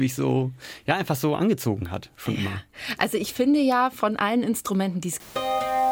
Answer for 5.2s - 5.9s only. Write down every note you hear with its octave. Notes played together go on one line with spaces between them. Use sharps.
C4 D#5
C4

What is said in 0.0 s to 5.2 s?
mich so, ja, einfach so angezogen hat schon immer. Also ich finde ja von allen Instrumenten, die es